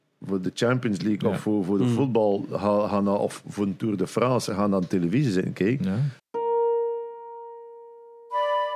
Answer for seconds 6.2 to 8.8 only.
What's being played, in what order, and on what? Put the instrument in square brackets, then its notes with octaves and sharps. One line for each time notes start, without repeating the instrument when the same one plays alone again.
[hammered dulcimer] A#4
[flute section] D5 B5